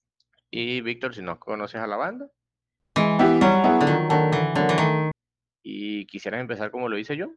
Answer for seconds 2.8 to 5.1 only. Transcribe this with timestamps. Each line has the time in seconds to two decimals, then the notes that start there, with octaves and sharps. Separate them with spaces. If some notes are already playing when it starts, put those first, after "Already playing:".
2.96 E3 G#3
3.19 B3 E4 G4
3.41 F#3 G3
3.64 B3 E4 G#4
3.81 D3
3.87 D#3 F3
4.09 D#3 A#3 D4 F#4 A4
4.32 D3 E3
4.55 D3 F#3 A#3
4.69 E3
4.78 D#3 A3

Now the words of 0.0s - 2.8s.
Y Víctor, si no conoces a la banda